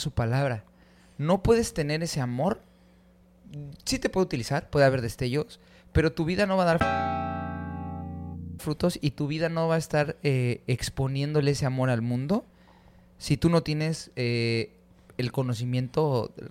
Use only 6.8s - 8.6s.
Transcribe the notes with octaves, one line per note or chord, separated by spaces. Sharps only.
F2 D3 A#3 C#4 G4 E5 G5